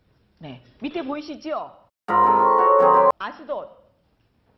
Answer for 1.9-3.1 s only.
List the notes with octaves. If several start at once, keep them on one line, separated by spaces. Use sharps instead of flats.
G#2 F4 A#4 B5
C3 D#4 A4
B5 C#6
F#4 C#5
D#3 F#3 C4 G#4
G4 C6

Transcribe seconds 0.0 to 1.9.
네 밑에 보이시죠?